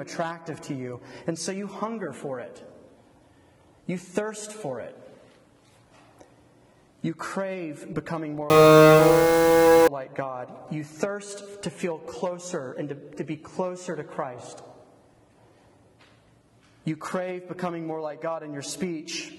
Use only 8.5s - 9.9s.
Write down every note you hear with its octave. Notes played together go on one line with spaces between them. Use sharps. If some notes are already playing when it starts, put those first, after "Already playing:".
Already playing: D#3
E3